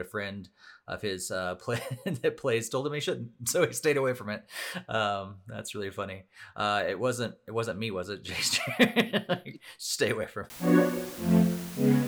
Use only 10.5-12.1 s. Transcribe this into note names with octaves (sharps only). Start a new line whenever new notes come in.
F3 B3 D4 F#4 C#5
F2 F3 A3
C#3 G#3 B3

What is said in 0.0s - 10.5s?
friend of his uh, play that plays told him he shouldn't, so he stayed away from it. Um, that's really funny. Uh, it wasn't it wasn't me, was it, Jakester? Stay away from